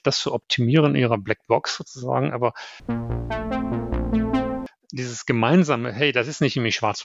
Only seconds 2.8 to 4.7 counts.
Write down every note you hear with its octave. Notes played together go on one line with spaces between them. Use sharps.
A#2
A#1
A3
C4
A#2
A#1
A3
C4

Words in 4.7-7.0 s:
dieses gemeinsame, hey, das ist nicht nämlich schwarz